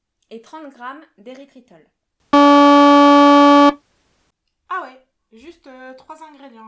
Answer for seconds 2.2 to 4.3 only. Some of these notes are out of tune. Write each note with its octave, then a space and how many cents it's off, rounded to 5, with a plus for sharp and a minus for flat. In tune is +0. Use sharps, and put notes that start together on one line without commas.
D4 -40